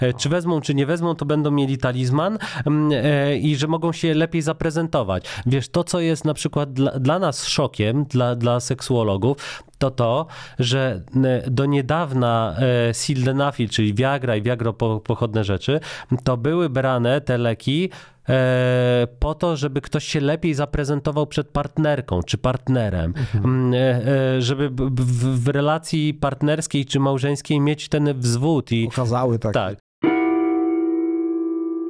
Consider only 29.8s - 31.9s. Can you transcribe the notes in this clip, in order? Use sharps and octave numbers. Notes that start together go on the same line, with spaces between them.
E4 F4 G4 A#4 F#5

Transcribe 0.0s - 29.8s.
Czy wezmą, czy nie wezmą, to będą mieli talizman mm, e, i że mogą się lepiej zaprezentować. Wiesz, to co jest na przykład dla, dla nas szokiem, dla, dla seksuologów, to to, że e, do niedawna e, sildenafil, czyli Viagra i Viagro po- pochodne rzeczy, to były brane te leki e, po to, żeby ktoś się lepiej zaprezentował przed partnerką czy partnerem, Mm, e, e, żeby w, relacji partnerskiej czy małżeńskiej mieć ten wzwód i Okazały taki, Tak.